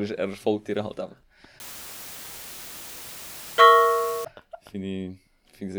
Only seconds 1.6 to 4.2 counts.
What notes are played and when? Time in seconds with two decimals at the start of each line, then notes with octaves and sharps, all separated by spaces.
3.58 A#4 E5 C#6 E6 A#6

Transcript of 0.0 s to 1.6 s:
ist, er folgt ihr halt einfach.